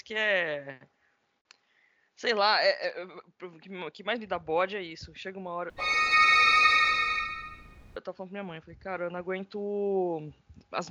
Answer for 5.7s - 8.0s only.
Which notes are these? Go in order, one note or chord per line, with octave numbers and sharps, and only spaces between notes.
D#6 E6 A#6 C#7